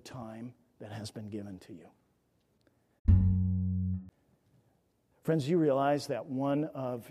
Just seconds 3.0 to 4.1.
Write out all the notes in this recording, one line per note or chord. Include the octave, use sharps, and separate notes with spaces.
F#2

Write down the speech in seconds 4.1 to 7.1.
Friends, you realize that one of